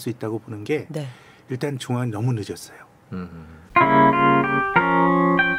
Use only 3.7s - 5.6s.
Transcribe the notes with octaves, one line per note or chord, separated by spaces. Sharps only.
F4
C#3 G3 A#3 E4
F4
G4
F3 C#4 A#4
G5